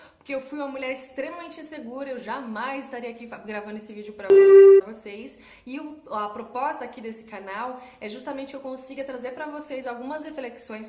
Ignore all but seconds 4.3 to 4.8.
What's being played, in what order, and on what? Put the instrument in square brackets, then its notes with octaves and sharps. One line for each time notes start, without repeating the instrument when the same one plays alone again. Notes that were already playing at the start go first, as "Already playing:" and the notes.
Already playing: [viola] G4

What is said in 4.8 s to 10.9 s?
vocês. E a proposta aqui desse canal é justamente que eu consiga trazer para vocês algumas reflexões